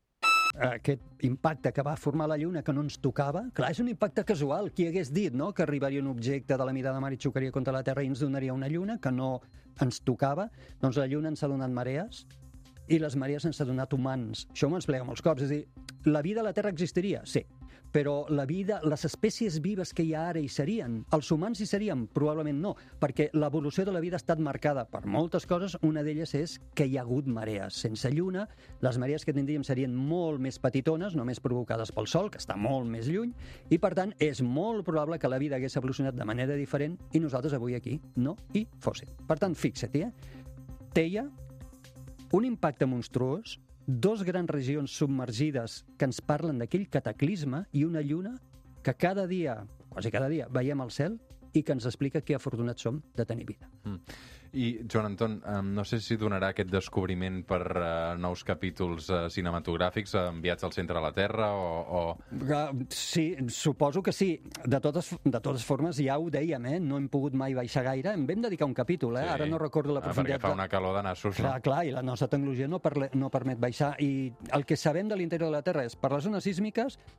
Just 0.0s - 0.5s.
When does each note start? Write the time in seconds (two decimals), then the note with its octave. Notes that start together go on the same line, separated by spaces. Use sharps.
0.23 E6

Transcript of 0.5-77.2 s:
Aquest impacte que va formar la Lluna que no ens tocava, clar, és un impacte casual. Qui hagués dit no? que arribaria un objecte de la mida de mar i xocaria contra la Terra i ens donaria una Lluna que no ens tocava? Doncs la Lluna ens ha donat marees i les marees ens ha donat humans. Això m'ho explica molts cops. És a dir, la vida a la Terra existiria? Sí. Però la vida, les espècies vives que hi ha ara hi serien. Els humans hi serien? Probablement no, perquè l'evolució de la vida ha estat marcada per moltes coses. Una d'elles és que hi ha hagut marees. Sense lluna, les marees que tindríem serien molt més petitones, només provocades pel Sol, que està molt més lluny, i per tant és molt probable que la vida hagués evolucionat de manera diferent i nosaltres avui aquí no hi fóssim. Per tant, fixa-t'hi, eh? Teia, un impacte monstruós, dos grans regions submergides que ens parlen d'aquell cataclisme i una lluna que cada dia, quasi cada dia, veiem al cel i que ens explica que afortunats som de tenir vida. Mm. I, Joan Anton, um, no sé si donarà aquest descobriment per uh, nous capítols uh, cinematogràfics uh, enviats al centre de la Terra o... o... Uh, Sí, suposo que sí. De totes, de totes formes, ja ho dèiem, eh? no hem pogut mai baixar gaire. En vam dedicar un capítol, eh? Sí. ara no recordo la Ah, profunditat. perquè fa una calor de nassos, Clar, no? clar, i la nostra tecnologia no, parle, no permet baixar. I el que sabem de l'interior de la Terra és per les zones sísmiques,